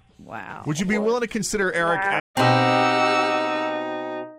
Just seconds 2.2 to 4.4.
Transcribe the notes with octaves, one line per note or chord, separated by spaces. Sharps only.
B2 C4 D#4 G4 F#5 E6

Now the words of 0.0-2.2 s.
Wow. Would you be willing to consider Eric Wow.